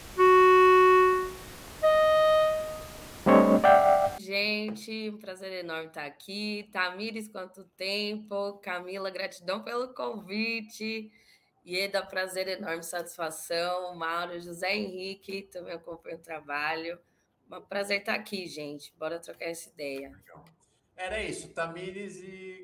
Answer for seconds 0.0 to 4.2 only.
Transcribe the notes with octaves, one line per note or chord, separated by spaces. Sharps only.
F#4
D#5
G3 A3 C4 D4 C#5 D#5
D5 E5 F#5 G5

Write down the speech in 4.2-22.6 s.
gente. Um prazer enorme estar aqui. Tamires, quanto tempo. Camila, gratidão pelo convite. Ieda, prazer enorme, satisfação. Mauro, José Henrique, também acompanho o trabalho. Um prazer estar aqui, gente. Bora trocar essa ideia. Era isso, Tamires e